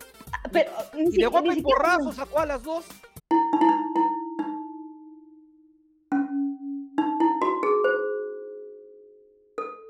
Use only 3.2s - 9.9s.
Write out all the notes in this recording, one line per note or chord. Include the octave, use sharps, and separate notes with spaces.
E4
D#4
E4
D#4
E4
D#4
C#4
D#4
E4
F#4
G#4
C5
A4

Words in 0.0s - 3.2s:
pero, y de golpe y porrazo sacó a las dos